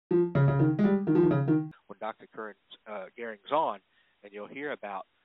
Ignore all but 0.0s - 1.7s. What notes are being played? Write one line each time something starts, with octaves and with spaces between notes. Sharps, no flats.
F3
C#3
C#3
D#3
G#3
G3
D#3
F3
D#3
C#3
D#3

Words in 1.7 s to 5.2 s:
when Dr. Curran uh, Gehring's on, and you'll hear about,